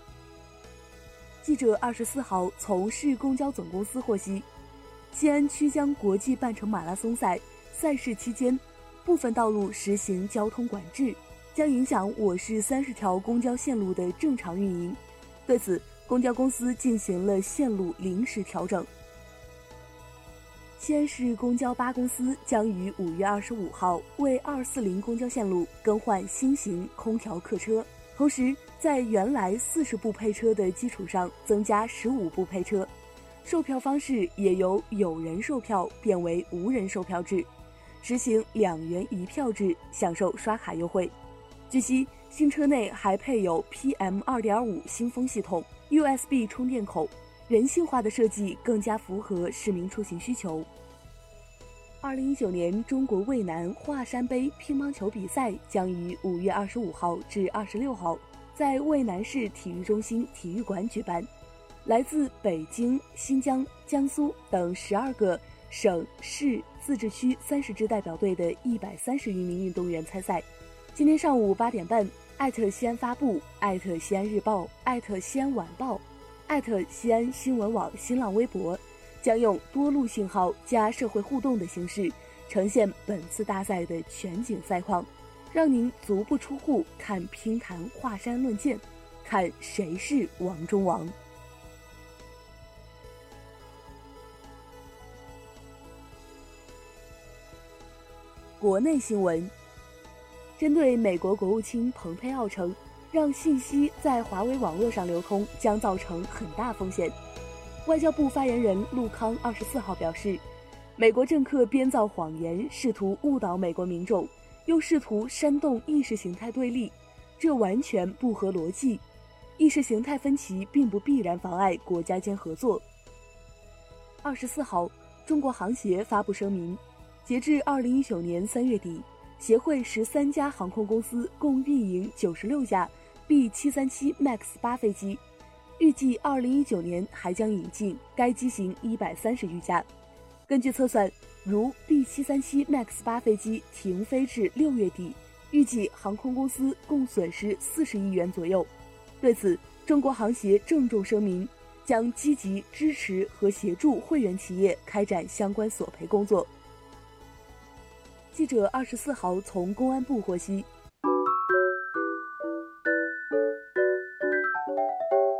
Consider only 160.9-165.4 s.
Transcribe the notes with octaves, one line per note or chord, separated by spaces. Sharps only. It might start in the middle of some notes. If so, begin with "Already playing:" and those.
D4 F#4 B4 B5 D6
C#6 E6
F#4 C#5 E6 G6
E4 G4 B4 D6 F#6
E4 B4 D5
E4 B4 D5 F#6 A6
D4 A4 C#5
F#4 B4 D5 F#6 A6
D4 F#4 B4 D5 F#6 A6
G6 B6
E6 G6
F#5 A5
D4 G4 C#5
E5 G5
F#5
E5
G4 C#5 E5 G5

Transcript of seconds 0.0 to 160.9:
记者二十四号从市公交总公司获悉，西安曲江国际半程马拉松赛赛事期间，部分道路实行交通管制，将影响我市三十条公交线路的正常运营。对此，公交公司进行了线路临时调整。西安市公交八公司将于五月二十五号为二四零公交线路更换新型空调客车，同时在原来四十部配车的基础上增加十五部配车。售票方式也由有人售票变为无人售票制，实行两元一票制，享受刷卡优惠。据悉，新车内还配有 PM 二点五新风系统。USB 充电口，人性化的设计更加符合市民出行需求。二零一九年中国渭南华山杯乒乓球比赛将于五月二十五号至二十六号在渭南市体育中心体育馆举办。来自北京、新疆、江苏等十二个省市自治区三十支代表队的一百三十余名运动员参赛。今天上午八点半。艾特西安发布，艾特西安日报，艾特西安晚报，艾特西安新闻网新浪微博，将用多路信号加社会互动的形式，呈现本次大赛的全景赛况，让您足不出户看乒坛华山论剑，看谁是王中王。国内新闻。针对美国国务卿蓬佩奥称，让信息在华为网络上流通将造成很大风险，外交部发言人陆康二十四号表示，美国政客编造谎言，试图误导美国民众，又试图煽动意识形态对立，这完全不合逻辑。意识形态分歧并不必然妨碍国家间合作。二十四号，中国航协发布声明，截至二零一九年三月底。协会十三家航空公司共运营九十六架 B 七三七 MAX 八飞机，预计二零一九年还将引进该机型一百三十余架。根据测算，如 B 七三七 MAX 八飞机停飞至六月底，预计航空公司共损失四十亿元左右。对此，中国航协郑重声明，将积极支持和协助会员企业开展相关索赔工作。记者二十四号从公安部获悉，